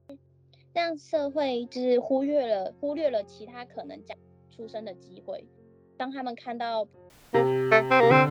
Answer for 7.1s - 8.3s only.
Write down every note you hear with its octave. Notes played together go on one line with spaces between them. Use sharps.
C3 A#3
A3
C4
C3 A#3
D3 C4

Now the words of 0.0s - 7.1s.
让社会就是忽略了忽略了其他可能加出生的机会。当他们看到，